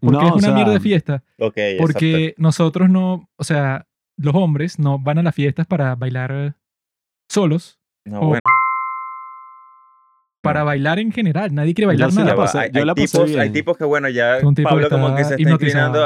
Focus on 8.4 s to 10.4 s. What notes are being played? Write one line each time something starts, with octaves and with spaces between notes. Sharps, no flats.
C6 D6 E6 C7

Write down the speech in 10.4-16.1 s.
para bailar en general. Nadie quiere bailar nada. va, pasé- hay, tipos, hay bien. tipos que, bueno, ya que Pablo como que está se está inclinando hipnotizado.